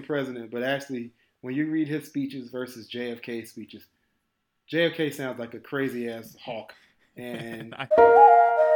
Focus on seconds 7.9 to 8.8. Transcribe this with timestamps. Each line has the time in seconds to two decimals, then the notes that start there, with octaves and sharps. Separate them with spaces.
7.91 D#5
7.98 A#4 F5
8.17 G#5
8.28 F5
8.57 D#5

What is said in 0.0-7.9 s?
yeah. president but actually when you read his speeches versus JFK speeches JFK sounds like a crazy ass hawk and